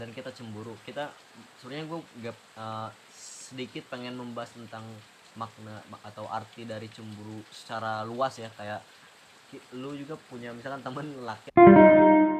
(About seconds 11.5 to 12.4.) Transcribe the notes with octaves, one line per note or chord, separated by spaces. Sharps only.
F4
G3
D#4